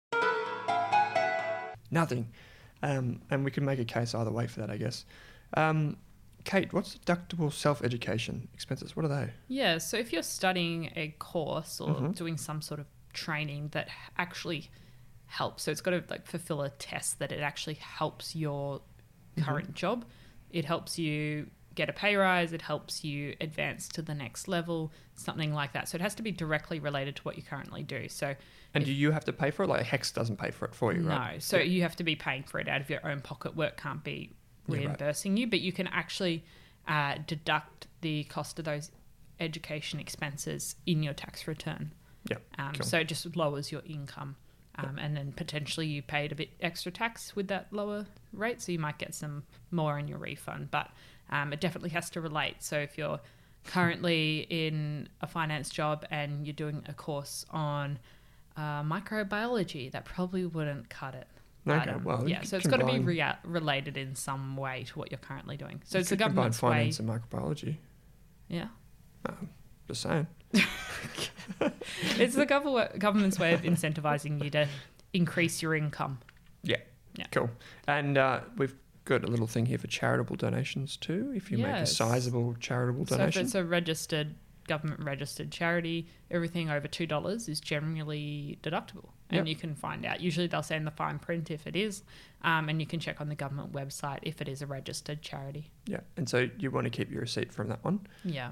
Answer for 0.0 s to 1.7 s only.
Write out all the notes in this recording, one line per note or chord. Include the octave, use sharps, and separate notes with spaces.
A#4
F#3 A4 B4
A2
A2 F5 G5
F#3 F#5 G#5
F#3 E5 F#5
A2